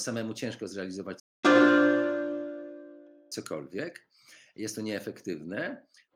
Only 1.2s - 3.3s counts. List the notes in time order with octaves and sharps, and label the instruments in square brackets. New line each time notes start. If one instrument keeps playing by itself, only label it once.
[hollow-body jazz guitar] D4 F4 C5 D5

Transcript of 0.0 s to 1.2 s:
samemu ciężko zrealizować